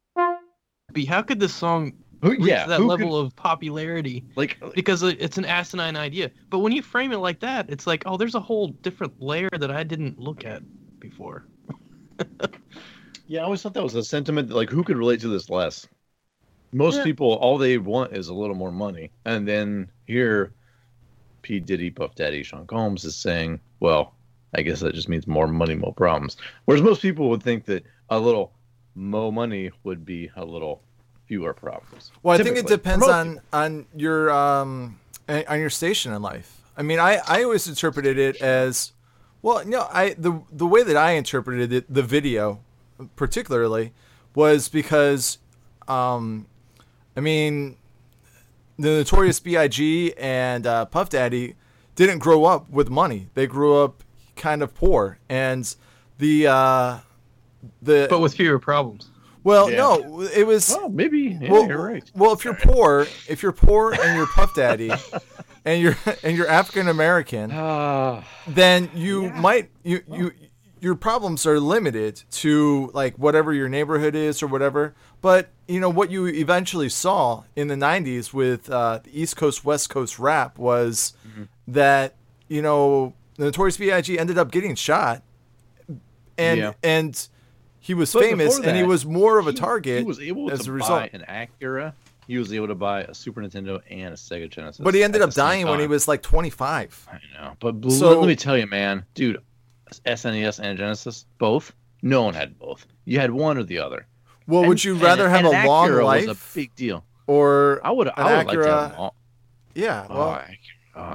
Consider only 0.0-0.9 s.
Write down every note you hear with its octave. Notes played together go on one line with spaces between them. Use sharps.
F4